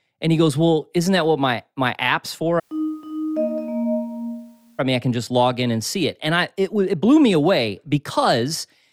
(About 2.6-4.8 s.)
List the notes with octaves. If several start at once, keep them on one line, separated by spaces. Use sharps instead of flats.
D#4
D#4
A#3 D#5
D#5
A#3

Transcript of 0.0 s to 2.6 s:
and he goes, "Well, isn't that what my my app's for?